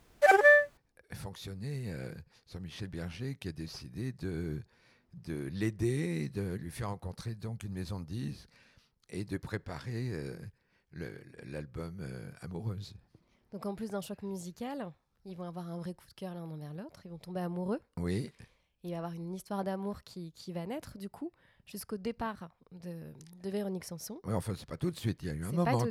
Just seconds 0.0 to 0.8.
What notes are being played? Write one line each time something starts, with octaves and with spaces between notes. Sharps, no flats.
D5
G5
G4
G#4
D5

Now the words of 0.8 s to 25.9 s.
fonctionné euh, sur Michel Berger, qui a décidé de, de l'aider, de lui faire rencontrer donc une maison de disques et de préparer l'album Amoureuse. Donc en plus d'un choc musical, ils vont avoir un vrai coup de cœur l'un envers l'autre, ils vont tomber amoureux. Oui. Et il va y avoir une histoire d'amour qui, qui, va naître, du coup, jusqu'au départ de, de, Véronique Sanson. Oui, enfin, c'est pas tout de suite, il y a eu un moment pas tout